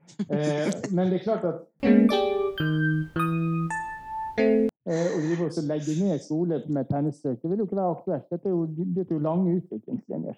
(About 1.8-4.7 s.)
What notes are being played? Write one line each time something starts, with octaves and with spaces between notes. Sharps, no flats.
G#3 A#3 B3 C#4
G4 G#4 D5 D6
D#3 G6
E3 D#6
A5
A3 C4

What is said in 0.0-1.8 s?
Eh, men det er klart at